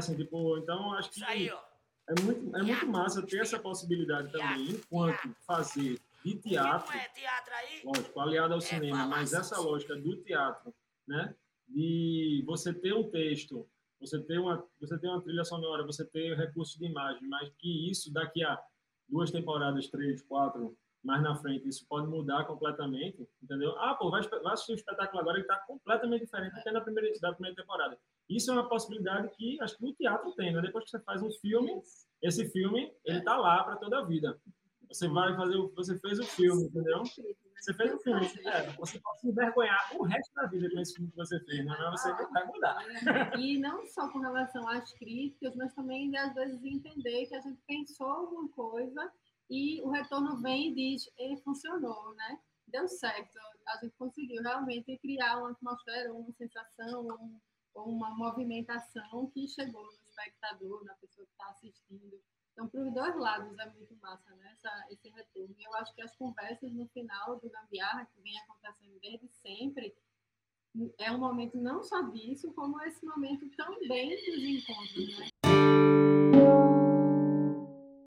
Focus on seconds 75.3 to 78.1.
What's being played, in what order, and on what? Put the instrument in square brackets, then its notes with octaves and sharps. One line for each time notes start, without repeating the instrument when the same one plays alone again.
[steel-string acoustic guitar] D3 G3
[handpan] C#4